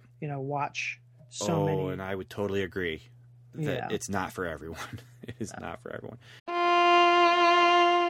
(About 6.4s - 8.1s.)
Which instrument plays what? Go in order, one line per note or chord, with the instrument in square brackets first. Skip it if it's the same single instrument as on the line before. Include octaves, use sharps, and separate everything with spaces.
[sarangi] F4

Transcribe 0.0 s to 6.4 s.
you know watch so oh, many. and I would totally agree that Yeah. it's not for everyone. it is not for everyone,